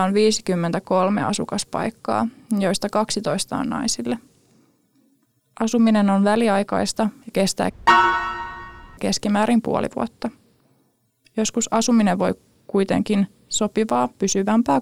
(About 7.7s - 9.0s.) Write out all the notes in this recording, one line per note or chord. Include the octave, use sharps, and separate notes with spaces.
A#5 C#6 E6 F#6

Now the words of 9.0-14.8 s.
keskimäärin puoli vuotta. Joskus asuminen voi kuitenkin sopivaa pysyvämpää